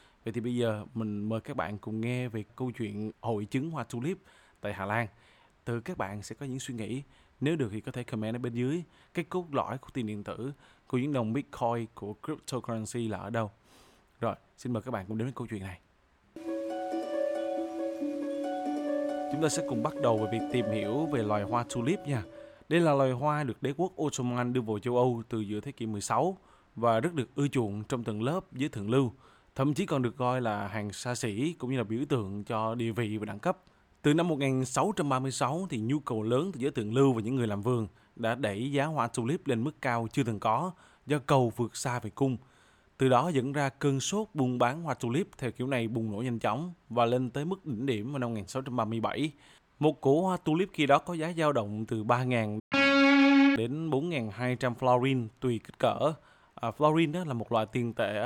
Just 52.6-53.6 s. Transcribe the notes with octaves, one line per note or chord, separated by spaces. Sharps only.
C#4